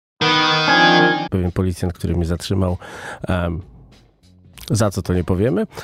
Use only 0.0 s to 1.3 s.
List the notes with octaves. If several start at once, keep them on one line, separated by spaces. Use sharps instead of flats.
D#3 B3
F3 C4 D4 G#5